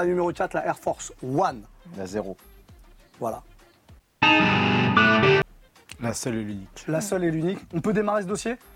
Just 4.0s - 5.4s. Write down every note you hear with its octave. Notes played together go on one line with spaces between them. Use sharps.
D#4 G#4 A5
G2 B2
A2 A3 D6 F#6
D3 A3 G4